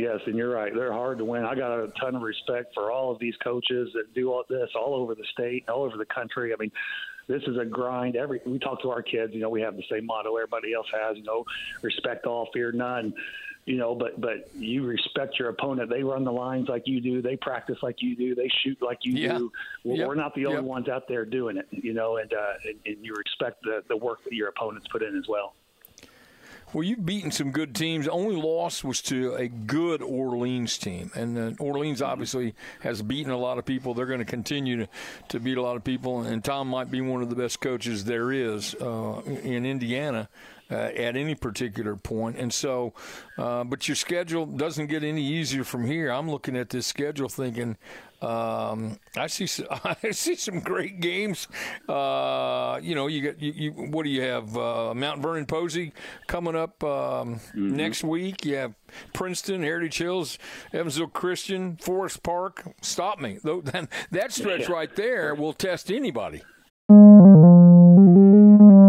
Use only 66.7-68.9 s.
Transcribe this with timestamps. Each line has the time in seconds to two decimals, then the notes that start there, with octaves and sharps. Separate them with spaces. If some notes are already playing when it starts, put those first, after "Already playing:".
66.89 G#3
67.20 F3
67.25 G3
67.35 D#3
67.43 F3
67.97 G3
68.07 F3
68.16 G3
68.33 G#3
68.59 G#3
68.70 G3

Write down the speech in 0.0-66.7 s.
Yes, and you're right. They're hard to win. I got a ton of respect for all of these coaches that do all this all over the state, all over the country. I mean, this is a grind. Every we talk to our kids, you know, we have the same motto everybody else has. You know, respect all, fear none. You know, but but you respect your opponent. They run the lines like you do. They practice like you do. They shoot like you Yeah. do. Well, Yep. We're not the only Yep. ones out there doing it. You know, and, uh, and and you respect the the work that your opponents put in as well. Well, you've beaten some good teams. Only loss was to a good Orleans team, and uh, Orleans obviously has beaten a lot of people. They're going to continue to, to beat a lot of people, and Tom might be one of the best coaches there is uh, in Indiana uh, at any particular point. And so, uh, but your schedule doesn't get any easier from here. I'm looking at this schedule, thinking. Um, I see. s- I see some great games. Uh, you know, you get you, you. What do you have? Uh, Mount Vernon Posey coming up um, next week. You have Princeton, Heritage Hills, Evansville Christian, Forest Park. Stop me. That, that stretch right there will test anybody.